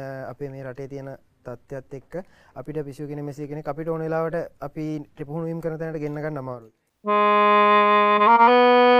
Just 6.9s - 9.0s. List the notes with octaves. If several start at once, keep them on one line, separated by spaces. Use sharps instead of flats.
G#3
G#3
A#3
A#3
B3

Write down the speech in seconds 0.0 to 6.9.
අපේ මේ රටේ තියෙන තත්ත්වත් එක්ක අපිට පිසු කෙන මෙසේ කෙනෙ අපිට ඕනෙලාවට අපි ට්‍රිපුහුණුවීම් කරතනට ගෙන්න්නගන්න අමාරු